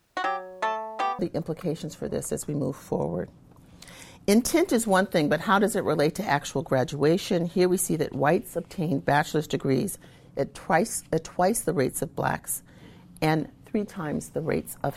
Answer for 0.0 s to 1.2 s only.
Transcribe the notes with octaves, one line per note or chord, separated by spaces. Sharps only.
F#4
F#3 G4
A3 A4
B3 G4